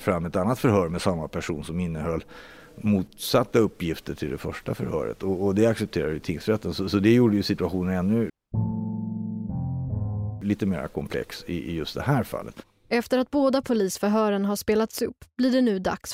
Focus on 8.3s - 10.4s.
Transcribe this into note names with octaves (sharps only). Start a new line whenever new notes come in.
A2 F3 G3 A3
F2 C3
E2 G#2 B2